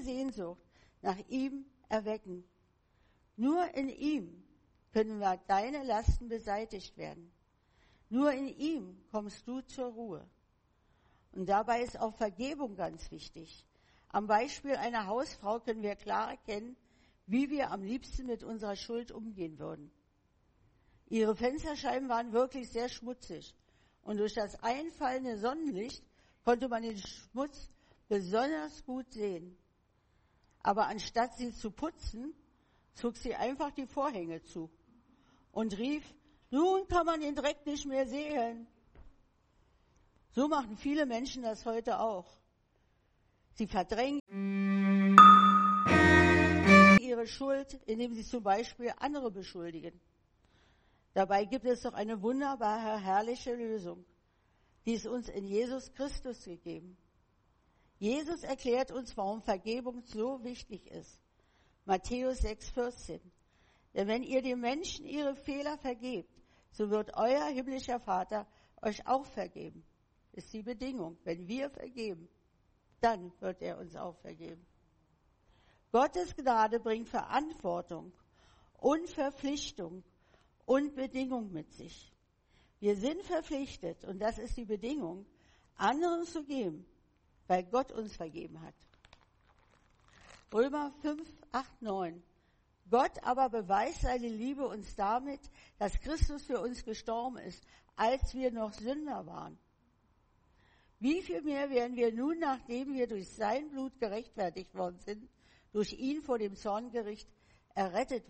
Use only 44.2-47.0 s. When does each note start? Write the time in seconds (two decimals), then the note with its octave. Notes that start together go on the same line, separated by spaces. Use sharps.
44.31 G3
45.18 D#6
45.85 F2 D#4
46.63 G3 D5